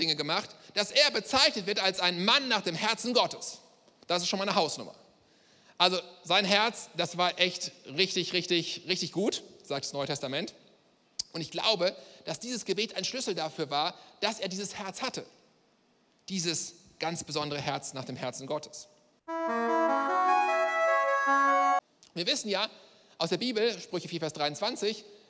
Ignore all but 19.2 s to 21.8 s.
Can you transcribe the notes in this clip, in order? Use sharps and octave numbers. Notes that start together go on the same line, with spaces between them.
E4
A#3
E4
C#4
F#4
G#5
E5
E5
C#5
C#5
C#4
F#5